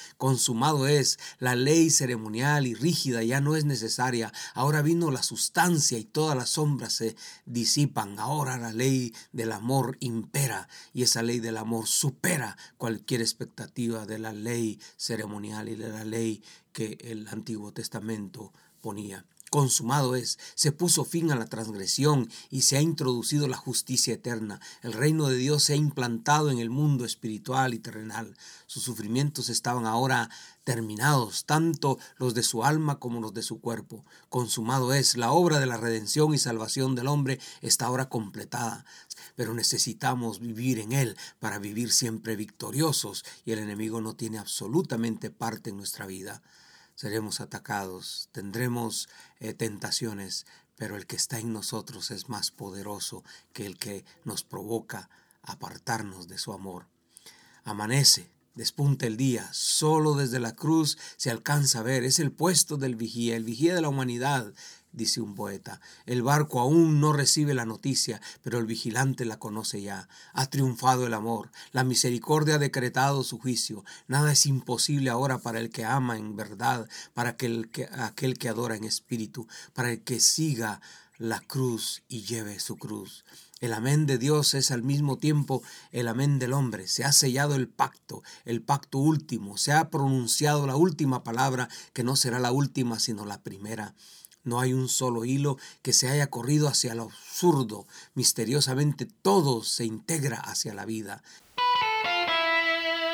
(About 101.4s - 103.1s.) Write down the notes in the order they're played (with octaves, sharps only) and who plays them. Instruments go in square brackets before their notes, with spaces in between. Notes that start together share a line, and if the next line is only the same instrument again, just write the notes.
[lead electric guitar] B4
B4
A4
F4
E4